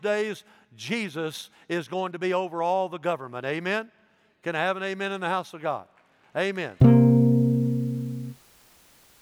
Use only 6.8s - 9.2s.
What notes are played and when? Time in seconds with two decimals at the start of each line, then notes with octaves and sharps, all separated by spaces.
6.81 C3 A#3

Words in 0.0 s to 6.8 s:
days Jesus is going to be over all the government? Amen? Can I have an amen in the house of God? Amen.